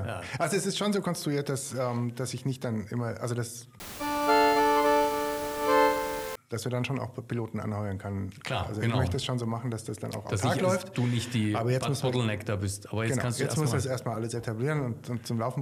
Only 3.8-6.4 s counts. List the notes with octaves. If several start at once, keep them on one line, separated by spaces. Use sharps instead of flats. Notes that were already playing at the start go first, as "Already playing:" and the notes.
D4 D5 D6
A4 F5 F6
D4 D5 D6
C6
A4 D5 D6
D4
A4
D4 C5 C6
A4